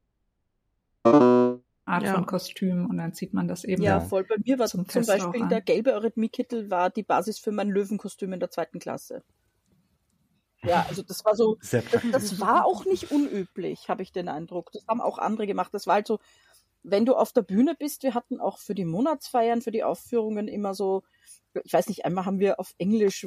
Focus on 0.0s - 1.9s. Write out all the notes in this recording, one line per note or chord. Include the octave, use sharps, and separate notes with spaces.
A#2
D3
B2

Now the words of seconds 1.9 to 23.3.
Art ja. von Kostüm und dann zieht man das eben. Ja, voll. Bei mir war zum, zum Beispiel der gelbe Eurythmiekittel war die Basis für mein Löwenkostüm in der zweiten Klasse. Ja, also das war so, das, das, war auch nicht unüblich, habe ich den Eindruck. Das haben auch andere gemacht. Das war halt so, wenn du auf der Bühne bist, wir hatten auch für die Monatsfeiern, für die Aufführungen immer so, ich weiß nicht, einmal haben wir auf Englisch,